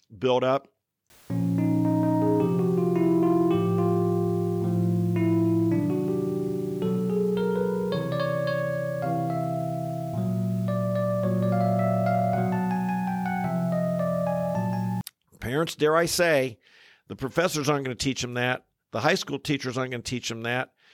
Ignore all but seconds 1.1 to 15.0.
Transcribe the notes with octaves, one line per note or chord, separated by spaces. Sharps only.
A#2 F3 C#4
D#4
D#4
D#4
G#4
C3 F3 G4
F#4
F4
E4
F4
A2 F3 G4
F4
A2 F3
E4
C3 D#3 F#3 D4
F#4
G4
B2 F#3 A4
G#4
A#4
B4
C3 E3 C#5
D5
C#5
C#5
C3 E3 F5
E5
A#2 F#3
D5
D5
A#2 F#3 C#5
D5
F5
E5
E5
F5
B2 F#3 F#5
A5
G#5
G#5
G5
F#5
C3 F3 E5
D#5
D5
G#5
A#2 F#3 A5
G#5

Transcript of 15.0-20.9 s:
Parents, dare I say, the professors aren't going to teach them that. The high school teachers aren't going to teach them that.